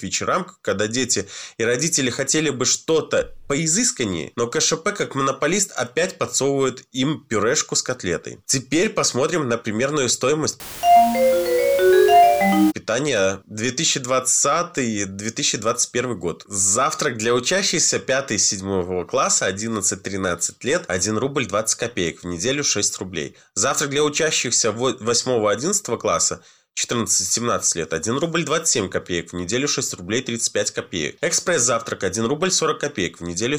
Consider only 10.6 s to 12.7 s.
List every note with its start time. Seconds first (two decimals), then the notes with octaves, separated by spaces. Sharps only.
10.83 F5
10.96 A#3
11.15 C5
11.32 F4
11.46 B4
11.58 C#5
11.79 F#4
11.93 G#4
12.08 F5
12.23 D5
12.41 G3
12.52 D#4